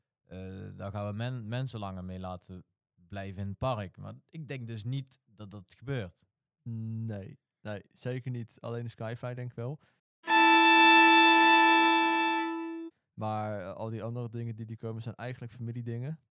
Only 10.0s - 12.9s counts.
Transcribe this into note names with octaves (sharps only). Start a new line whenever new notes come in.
E4 A5